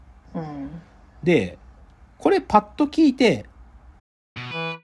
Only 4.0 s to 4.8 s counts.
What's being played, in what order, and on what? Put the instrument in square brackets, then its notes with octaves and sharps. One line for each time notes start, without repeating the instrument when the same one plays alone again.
[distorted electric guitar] B2
[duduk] E3 [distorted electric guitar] B4